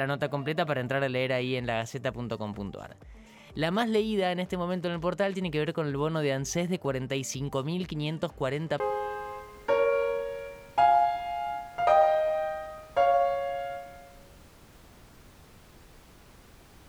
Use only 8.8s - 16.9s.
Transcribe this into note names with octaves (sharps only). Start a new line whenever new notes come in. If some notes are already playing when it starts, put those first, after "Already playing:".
Already playing: G#4 C5
A#4 C#5
F5 G#5
F5
D#5 G5
C#5 F5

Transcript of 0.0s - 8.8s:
la nota completa para entrar a leer ahí en lagaceta.com.ar. La más leída en este momento en el portal tiene que ver con el bono de ANSES de 45.540